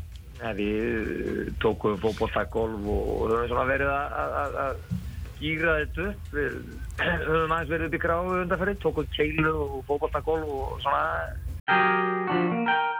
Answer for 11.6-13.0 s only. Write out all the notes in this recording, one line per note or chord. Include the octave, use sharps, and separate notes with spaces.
F#3 G4 G#4 A#4 G5
F3 D4 F#4
A#3
A#4 G5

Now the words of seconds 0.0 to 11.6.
Nei, við tókum fótbolta, golf og, og höfum svona verið að, gýra þetta upp. Við höfum aðeins verið upp í gráðu undanferði, tókum keilu og fótbolta, golf og svona